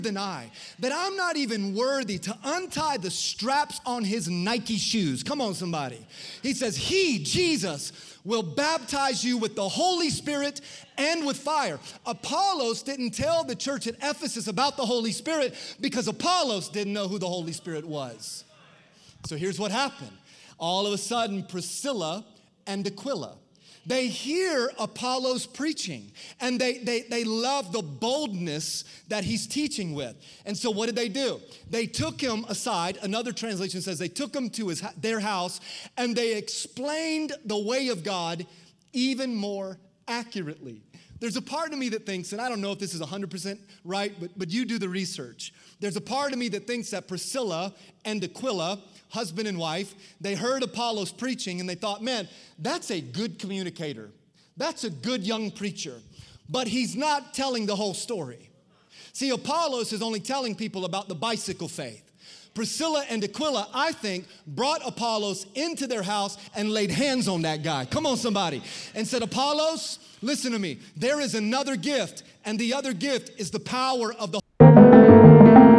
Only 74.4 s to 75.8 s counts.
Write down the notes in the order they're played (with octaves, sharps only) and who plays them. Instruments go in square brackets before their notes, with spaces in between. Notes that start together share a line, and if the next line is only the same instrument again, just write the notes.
[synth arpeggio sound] D#3 [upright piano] A#3 C4
[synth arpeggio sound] G#3 [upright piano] A3 B3
[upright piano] A3 [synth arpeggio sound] C4
[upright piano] A3
[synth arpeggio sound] G2 [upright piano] A#3
[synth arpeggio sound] D#3 [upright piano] A#3
[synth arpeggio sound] G#3 [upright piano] A3
[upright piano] A#3 [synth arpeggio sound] C4